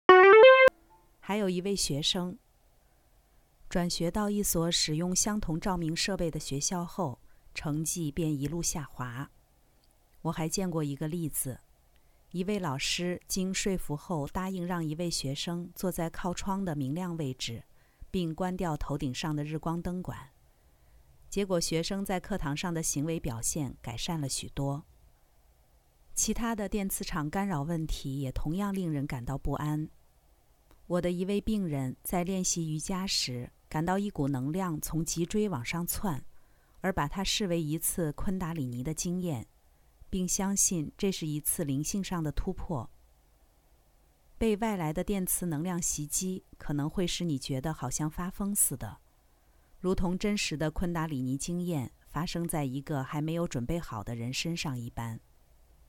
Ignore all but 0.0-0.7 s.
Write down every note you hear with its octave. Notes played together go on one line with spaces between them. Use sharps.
F#4
G4
A4
C5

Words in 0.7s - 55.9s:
还有一位学生转学到一所使用相同照明设备的学校后，成绩便一路下滑。我还见过一个例子：一位老师经说服后，答应让一位学生坐在靠窗的明亮位置，并关掉头顶上的日光灯管。结果，学生在课堂上的行为表现改善了许多。其他的电磁场干扰问题也同样令人感到不安。我的一位病人在练习瑜伽时，感到一股能量从脊椎往上窜，而把它视为一次昆达里尼的经验，并相信这是一次灵性上的突破。被外来的电磁能量袭击，可能会使你觉得好像发疯似的，如同真实的昆达里尼经验发生在一个还没有准备好的人身上一般。